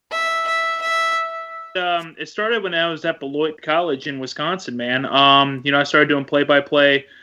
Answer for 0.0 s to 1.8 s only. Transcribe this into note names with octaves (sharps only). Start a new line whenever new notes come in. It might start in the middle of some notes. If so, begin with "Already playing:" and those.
E5
E5
E5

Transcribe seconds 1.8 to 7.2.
Um, it started when I was at Beloit College in Wisconsin, man. Um, you know, I started doing play-by-play